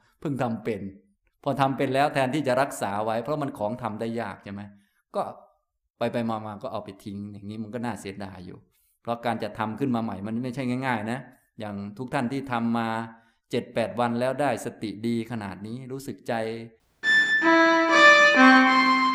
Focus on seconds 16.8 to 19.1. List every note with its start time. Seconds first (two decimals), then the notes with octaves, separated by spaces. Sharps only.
17.04 A6
17.43 E4
17.91 D5 D#6
18.37 C4 C#6
18.67 C6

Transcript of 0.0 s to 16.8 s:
เพิ่งทำเป็นพอทำเป็นแล้วแทนที่จะรักษาไว้ เพราะมันของทำได้ยากใช่ไหมก็ไปไปมามาก็เอาไปทิ้ง อย่างนี้มันก็น่าเสียดายอยู่เพราะการจะทำขึ้นมาใหม่มันไม่ใช่ง่าย ๆ นะอย่างทุกท่านที่ทำมาเจ็ดแปดวันแล้วได้สติดีขนาดนี้รู้สึกใจ